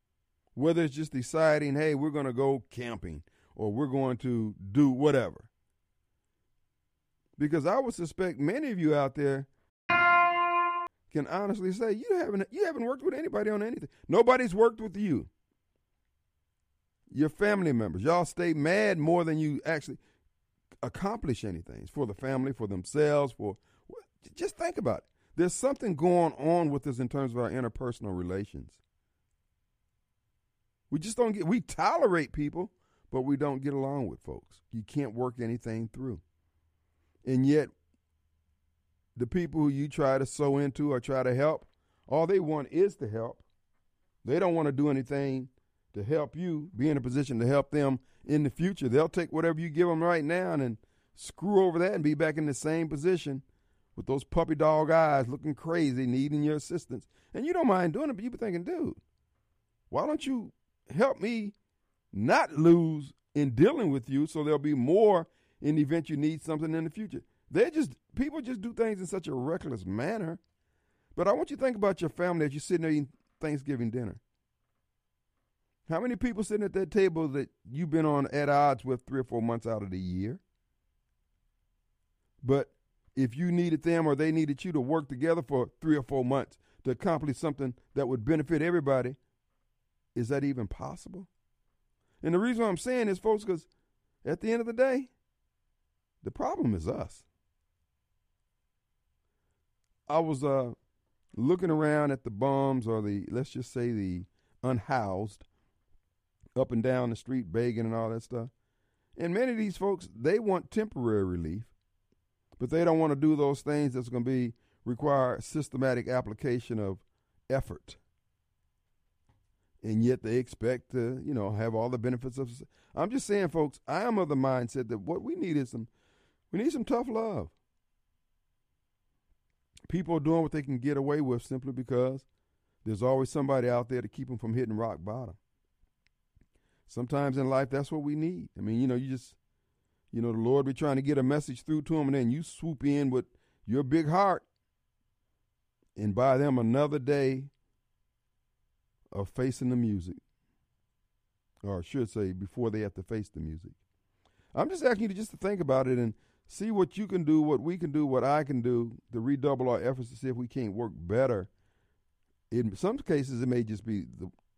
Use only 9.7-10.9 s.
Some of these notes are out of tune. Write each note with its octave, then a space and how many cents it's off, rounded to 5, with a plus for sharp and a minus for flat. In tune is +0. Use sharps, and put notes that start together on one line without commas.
F4 -5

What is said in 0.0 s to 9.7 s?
Whether it's just deciding, hey, we're going to go camping or we're going to do whatever. Because I would suspect many of you out there